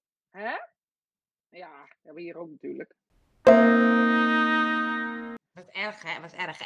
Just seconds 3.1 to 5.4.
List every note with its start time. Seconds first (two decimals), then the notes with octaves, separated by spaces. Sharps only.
3.47 A#3 C4 D#4 C5 E5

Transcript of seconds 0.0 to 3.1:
Hè? Ja, dat hebben we hier ook natuurlijk.